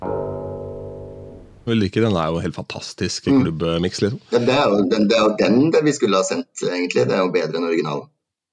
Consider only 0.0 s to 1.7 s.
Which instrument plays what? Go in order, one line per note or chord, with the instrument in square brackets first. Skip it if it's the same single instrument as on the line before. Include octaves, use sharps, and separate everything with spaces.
[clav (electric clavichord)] G1 F#2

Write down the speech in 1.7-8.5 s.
Vil ikke? Den er jo helt fantastisk klubbmiks, klubbmix. Liksom. Det, er jo, den, det er jo den vi skulle ha sendt, egentlig. Det er jo bedre enn originalen.